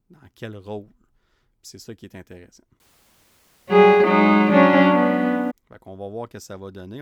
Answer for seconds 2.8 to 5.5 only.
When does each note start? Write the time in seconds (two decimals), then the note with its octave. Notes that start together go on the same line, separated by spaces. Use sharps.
3.70 F#3 G3 G#4
4.04 F#3 G#3 D#4
4.52 F#3 C#4 D4
4.93 B3